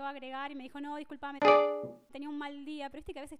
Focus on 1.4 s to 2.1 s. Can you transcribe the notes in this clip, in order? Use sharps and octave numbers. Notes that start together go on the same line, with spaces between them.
D4 G#4 D5